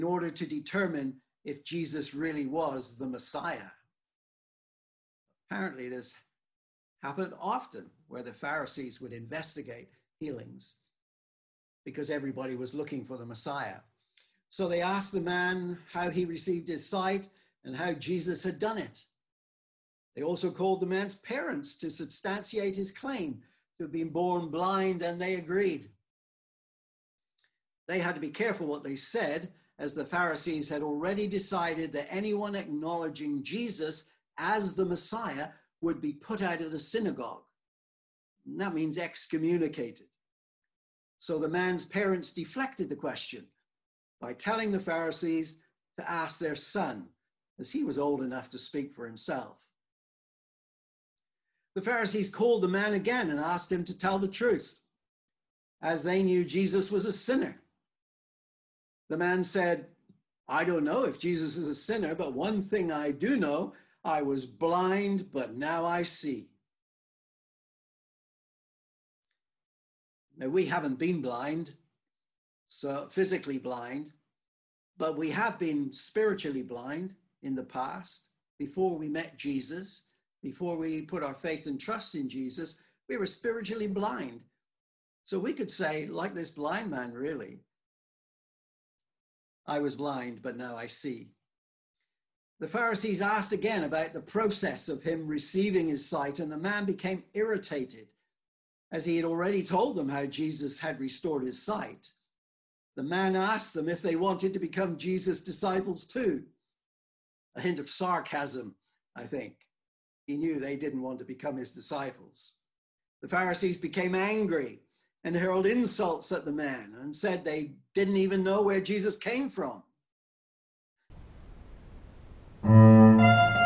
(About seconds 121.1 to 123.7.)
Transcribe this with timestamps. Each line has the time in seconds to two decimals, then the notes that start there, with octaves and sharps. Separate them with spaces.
122.65 A2
123.22 F5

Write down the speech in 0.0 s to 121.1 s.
order to determine if Jesus really was the Messiah. Apparently, this happened often where the Pharisees would investigate healings because everybody was looking for the Messiah. So they asked the man how he received his sight and how Jesus had done it. They also called the man's parents to substantiate his claim to have been born blind, and they agreed. They had to be careful what they said, as the Pharisees had already decided that anyone acknowledging Jesus as the Messiah would be put out of the synagogue. And that means excommunicated. So the man's parents deflected the question by telling the Pharisees to ask their son, as he was old enough to speak for himself. The Pharisees called the man again and asked him to tell the truth, as they knew Jesus was a sinner the man said, I don't know if Jesus is a sinner, but one thing I do know I was blind, but now I see. Now, we haven't been blind, so physically blind, but we have been spiritually blind in the past. Before we met Jesus, before we put our faith and trust in Jesus, we were spiritually blind. So we could say, like this blind man, really, I was blind, but now I see. The Pharisees asked again about the process of him receiving his sight, and the man became irritated as he had already told them how Jesus had restored his sight. The man asked them if they wanted to become Jesus' disciples too. A hint of sarcasm, I think. He knew they didn't want to become his disciples. The Pharisees became angry and hurled insults at the man and said they didn't even know where Jesus came from.